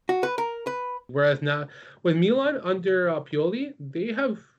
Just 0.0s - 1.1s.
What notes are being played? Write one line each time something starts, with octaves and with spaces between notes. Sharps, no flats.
F#4
B4
A#4
B4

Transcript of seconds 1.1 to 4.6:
Whereas now with Milan under uh, Pioli, they have